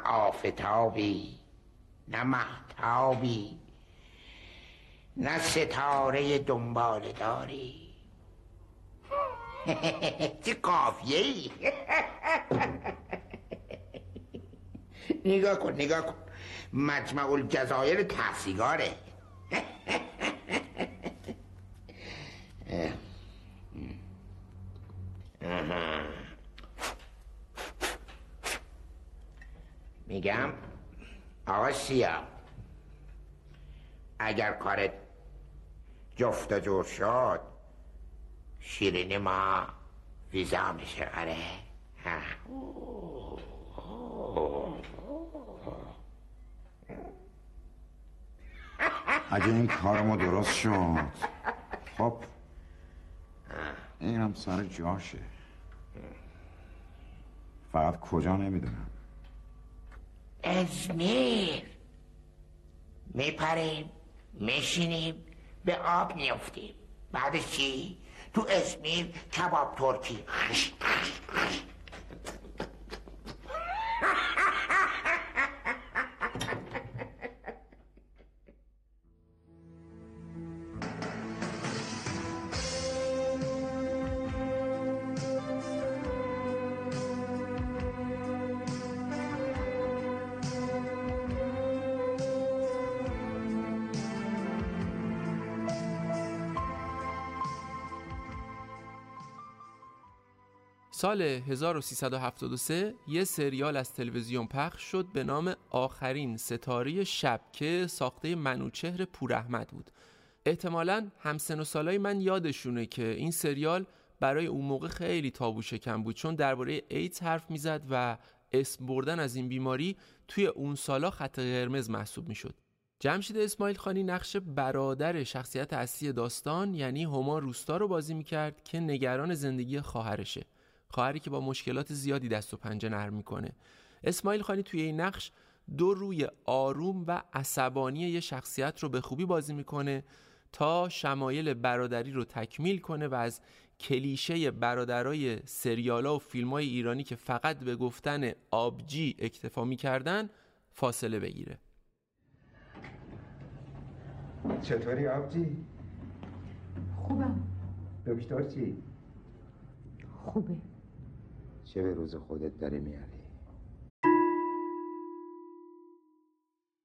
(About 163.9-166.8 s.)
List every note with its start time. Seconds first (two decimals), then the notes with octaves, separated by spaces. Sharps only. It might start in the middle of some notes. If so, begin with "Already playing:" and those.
164.03 D#4 F4 B5 B6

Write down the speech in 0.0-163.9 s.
آفتابی نه محتابی نه ستاره دنبال داری چه قافیه ای نگاه کن نگاه کن. مجمع الجزایر تحصیگاره میگم آقا سیا اگر کارت جفت جور شد شیرینی ما ویزا میشه. آره. اگه این کار ما درست شد. خب. اینم سر جاشه. فقط کجا نمی‌دونم. ازمیر. میپریم میشینیم به آب میفتیم بعدش چی؟ تو ازمیر کباب ترکی. سال 1373 یه سریال از تلویزیون پخش شد به نام آخرین ستاره شب که ساخته منوچهر پوراحمد بود. احتمالا همسن و سالای من یادشونه که این سریال برای اون موقع خیلی تابو شکن بود چون درباره ایدز حرف می‌زد و اسم بردن از این بیماری توی اون سالا خط قرمز محسوب می‌شد. جمشید اسماعیل خانی نقش برادر شخصیت اصلی داستان یعنی هما روستا رو بازی می‌کرد که نگران زندگی خواهرشه. خواهری که با مشکلات زیادی دست و پنجه نرم می‌کنه اسماعیل خانی توی این نقش دو روی آروم و عصبانی یه شخصیت رو به خوبی بازی می‌کنه تا شمایل برادری رو تکمیل کنه و از کلیشه برادرای سریالا و فیلم های ایرانی که فقط به گفتن آبجی اکتفا می‌کردن فاصله بگیره چطوری آبجی؟ خوبم دکتر چی؟ خوبه چه به روز خودت داری میاری؟